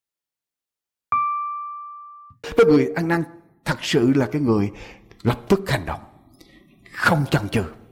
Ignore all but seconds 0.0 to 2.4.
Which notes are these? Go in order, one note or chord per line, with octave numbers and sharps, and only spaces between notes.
D6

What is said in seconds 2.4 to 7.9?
Cái người ăn năn thật sự là cái người lập tức hành động. Không chần chừ.